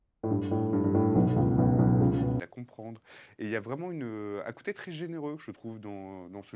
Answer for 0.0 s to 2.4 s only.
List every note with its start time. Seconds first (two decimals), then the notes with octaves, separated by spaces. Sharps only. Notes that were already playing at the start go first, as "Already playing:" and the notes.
0.23 A2
0.31 G2
0.51 A2
0.73 G2
0.84 G2
0.94 A2
1.15 B1 B2
1.26 B2
1.36 C#2 C#3
1.58 B1 B2
1.79 B1 B2
2.00 C#2 C#3
2.11 C#3
2.21 B2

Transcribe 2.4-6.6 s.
la comprendre. Et il y a vraiment une, un côté très généreux, je trouve, dans, dans ce